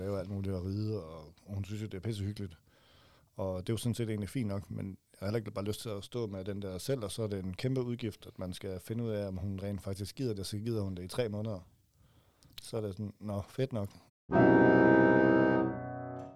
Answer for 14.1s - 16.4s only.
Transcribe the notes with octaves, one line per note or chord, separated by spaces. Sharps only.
C2 F#2 B2 E3 D#4 E5